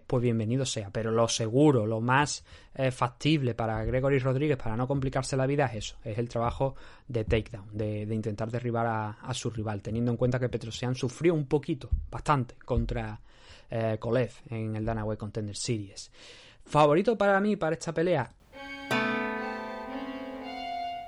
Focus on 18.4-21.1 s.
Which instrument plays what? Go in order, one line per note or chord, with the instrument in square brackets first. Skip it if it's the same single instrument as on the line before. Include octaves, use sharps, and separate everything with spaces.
[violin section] C#4 G6 C#7
[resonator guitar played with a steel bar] A3 B3
[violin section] G4 C5 A5
C4 C#4
F5 F#5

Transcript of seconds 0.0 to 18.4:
pues bienvenido sea. Pero lo seguro, lo más eh, factible para Gregory Rodríguez, para no complicarse la vida, es eso, es el trabajo de takedown, de, de intentar derribar a, a, su rival, teniendo en cuenta que Petrosian sufrió un poquito, bastante, contra eh, Kolev en el Danaway Contender Series. Favorito para mí, para esta pelea.